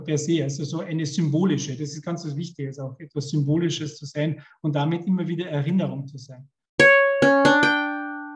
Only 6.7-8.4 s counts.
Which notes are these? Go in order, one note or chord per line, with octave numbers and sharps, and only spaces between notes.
C#5
C#4
D4
G5